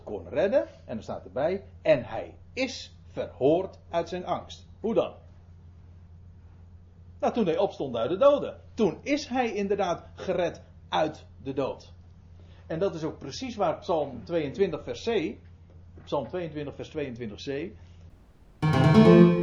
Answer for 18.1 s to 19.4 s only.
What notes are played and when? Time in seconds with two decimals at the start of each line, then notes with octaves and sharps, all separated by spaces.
18.62 D#3
18.73 C3
18.84 D#3
18.94 A3
19.05 F3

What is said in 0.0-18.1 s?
kon redden. En er staat erbij, en hij is verhoord uit zijn angst. Hoe dan? Nou, toen hij opstond uit de doden. Toen is hij inderdaad gered uit de dood. En dat is ook precies waar Psalm 22 vers C, Psalm 22 vers 22c,